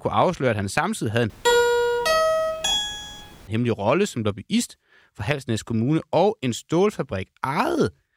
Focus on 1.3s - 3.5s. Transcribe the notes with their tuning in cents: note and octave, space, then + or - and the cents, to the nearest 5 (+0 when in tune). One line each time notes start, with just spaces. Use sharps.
A#4 +45
D#5 +45
G#5 +10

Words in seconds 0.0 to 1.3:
kunne afsløre, at han samtidig havde en